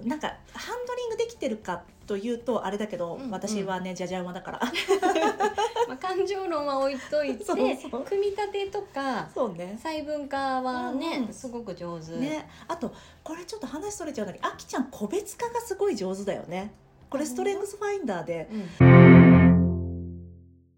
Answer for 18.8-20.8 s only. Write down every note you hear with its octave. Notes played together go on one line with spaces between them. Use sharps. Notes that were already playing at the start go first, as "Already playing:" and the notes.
Already playing: F2 C3 F3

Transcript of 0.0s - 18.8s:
なんかハンドリングできてるかというとあれだけど、うんうん。私はねじゃじゃ馬だから。まあ、感情論は置いといて 組み立てとかそうね。細分化はね、うんうん。すごく上手。ね。あとこれちょっと話それちゃうんだけどあきちゃん個別化がすごい上手だよねこれストレングスファインダーでうん、